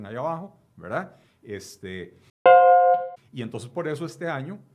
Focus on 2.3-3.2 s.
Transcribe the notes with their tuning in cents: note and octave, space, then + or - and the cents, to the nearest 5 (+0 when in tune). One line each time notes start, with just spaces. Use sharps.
C5 +0 F5 +40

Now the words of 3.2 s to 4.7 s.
y entonces por eso este año